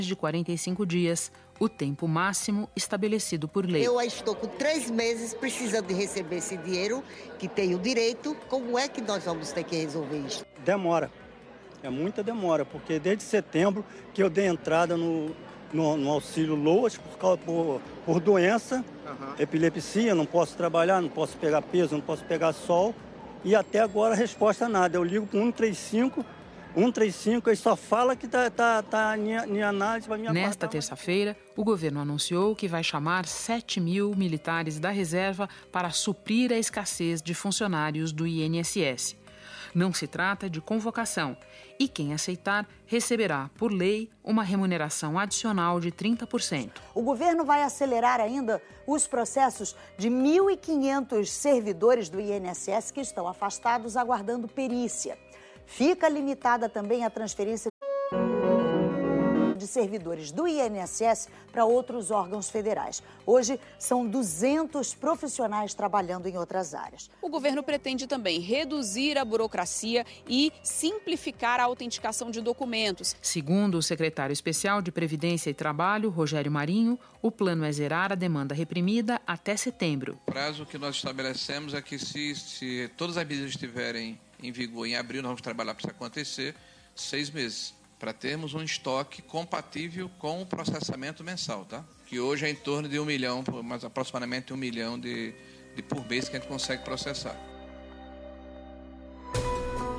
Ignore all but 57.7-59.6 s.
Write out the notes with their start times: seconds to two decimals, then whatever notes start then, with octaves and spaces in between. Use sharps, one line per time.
57.82 C#5
58.08 C#5
58.12 F#3 A#3 B4
58.32 G#3
58.42 F#3 A#3 C#5
58.58 E3 B4
58.72 D#3 F#3 D#4
58.89 C#4
59.03 E3 G#3 C#4
59.19 F#3 A#3
59.34 F#3 A#3 D#4